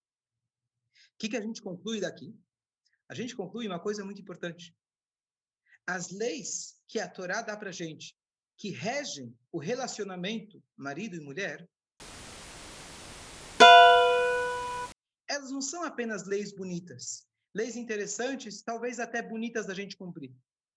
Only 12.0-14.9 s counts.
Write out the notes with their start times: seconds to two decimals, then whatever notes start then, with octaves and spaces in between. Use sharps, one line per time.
13.60 B4 F5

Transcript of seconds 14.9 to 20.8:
elas não são apenas leis bonitas, leis interessantes, talvez até bonitas da gente cumprir.